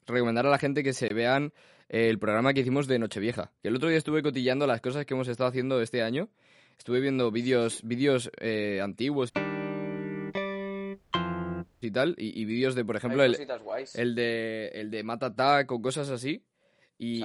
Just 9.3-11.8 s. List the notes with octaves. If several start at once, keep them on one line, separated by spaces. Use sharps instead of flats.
D#3 G3 D4
G3 D5
F2 E3 F3 C6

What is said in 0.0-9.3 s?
recomendar a la gente que se vean eh, el programa que hicimos de Nochevieja. Que el otro día estuve cotillando las cosas que hemos estado haciendo este año. Estuve viendo vídeos vídeos eh, antiguos